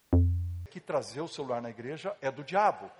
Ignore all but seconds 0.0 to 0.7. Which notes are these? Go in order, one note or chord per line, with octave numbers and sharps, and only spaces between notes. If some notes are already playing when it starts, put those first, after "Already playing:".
F2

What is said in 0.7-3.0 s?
que trazer o celular na igreja é do diabo